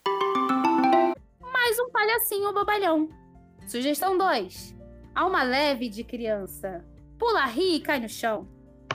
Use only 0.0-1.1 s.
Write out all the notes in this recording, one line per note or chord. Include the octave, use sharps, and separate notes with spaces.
G4 B5
G4 C6
C4 D6
C4 E6
E4 A5
C4
G5
F4 E5